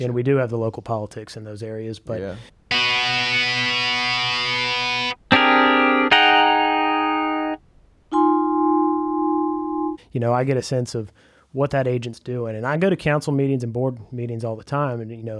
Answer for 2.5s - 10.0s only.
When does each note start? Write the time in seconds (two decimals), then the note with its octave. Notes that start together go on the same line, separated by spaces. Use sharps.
2.72 B3 F#4
5.32 C4 D4 G4 G#4 A#4
6.12 D#4 G#4 F#5 G5 A#5
8.12 D#4 F4 G#5 C6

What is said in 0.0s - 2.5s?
And we do have the local politics in those areas, but Yeah.